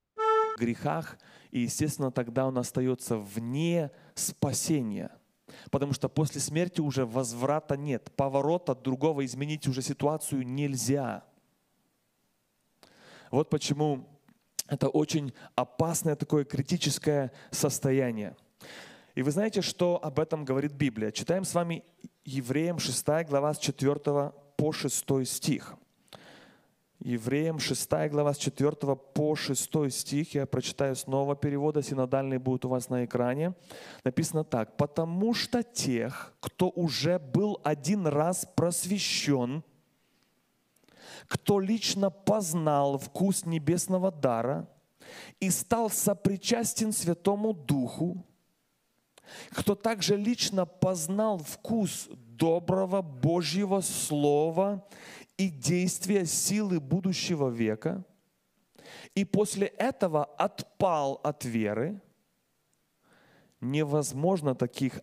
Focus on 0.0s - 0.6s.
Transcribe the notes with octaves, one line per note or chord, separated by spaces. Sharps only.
A4